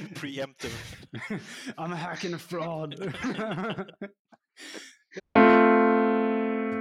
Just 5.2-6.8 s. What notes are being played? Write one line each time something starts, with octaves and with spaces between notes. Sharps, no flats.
A3 C4 F4